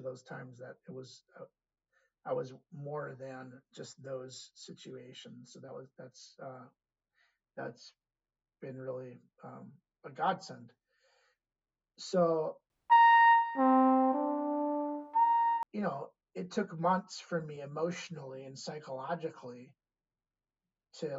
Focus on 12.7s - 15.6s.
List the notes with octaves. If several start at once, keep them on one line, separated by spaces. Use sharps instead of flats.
A#5
C4
D4
A#5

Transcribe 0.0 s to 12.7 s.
those times that it was uh, I was more than just those situations. So that was that's uh that's been really um a godsend. So,